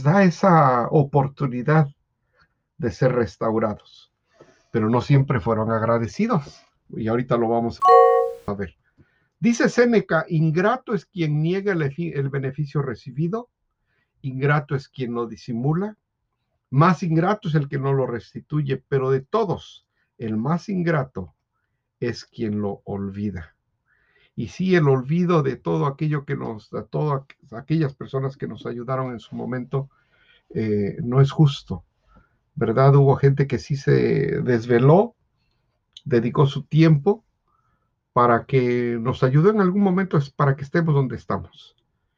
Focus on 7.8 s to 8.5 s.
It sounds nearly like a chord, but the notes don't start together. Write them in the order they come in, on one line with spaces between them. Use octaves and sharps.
C#6 F#5 A#4 C5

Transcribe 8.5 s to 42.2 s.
a ver. Dice Séneca, ingrato es quien niega el, beneficio recibido, ingrato es quien lo disimula, más ingrato es el que no lo restituye, pero de todos, el más ingrato es quien lo olvida. Y sí, el olvido de todo aquello que nos, de todas aquellas personas que nos ayudaron en su momento, eh, no es justo. ¿Verdad? Hubo gente que sí se desveló, dedicó su tiempo para que nos ayude en algún momento, es para que estemos donde estamos.